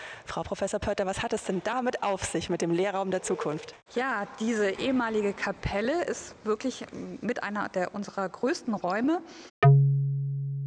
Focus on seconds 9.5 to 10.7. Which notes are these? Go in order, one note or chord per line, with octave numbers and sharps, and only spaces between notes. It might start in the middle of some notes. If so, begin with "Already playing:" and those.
C#3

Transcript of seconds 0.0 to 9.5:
Frau Professor Pötter, was hat es denn damit auf sich mit dem Lehrraum der Zukunft? Ja, diese ehemalige Kapelle ist wirklich mit einer der unserer größten Räume